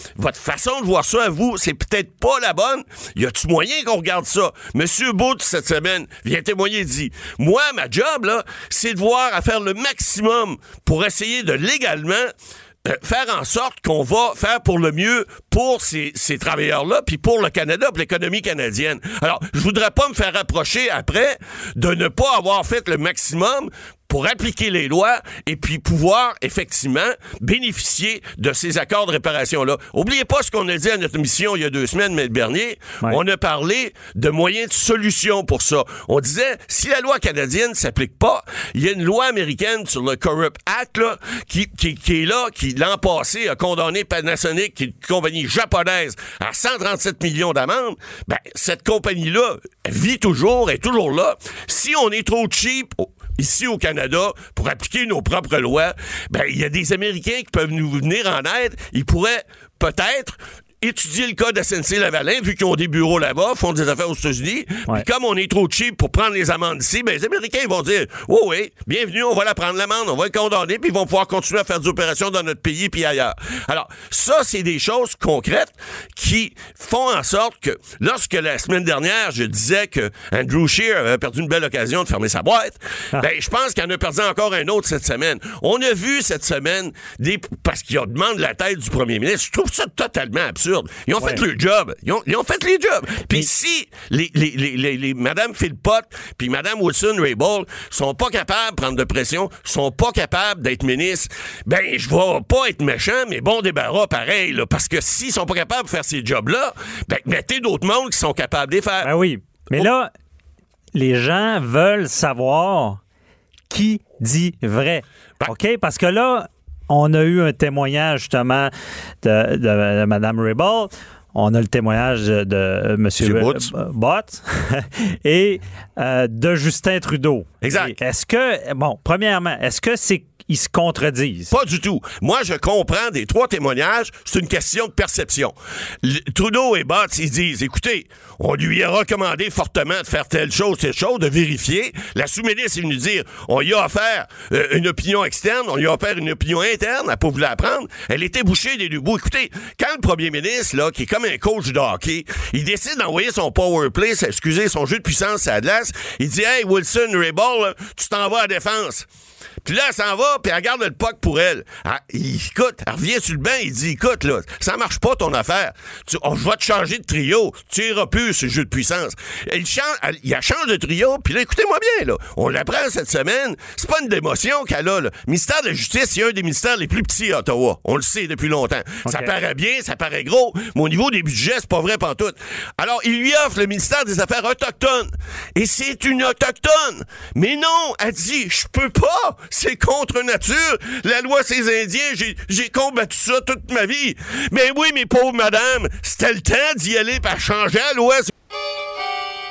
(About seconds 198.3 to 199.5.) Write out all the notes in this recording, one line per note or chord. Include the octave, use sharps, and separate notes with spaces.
G#4 D5
G4 F#5